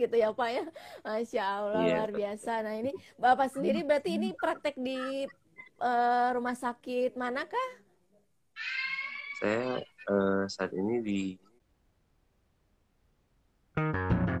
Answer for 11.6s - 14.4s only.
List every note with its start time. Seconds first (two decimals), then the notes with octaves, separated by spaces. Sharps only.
13.77 D#3
13.93 F#2
14.09 A#1 F2 A2 F#3
14.27 F2 G#2 C3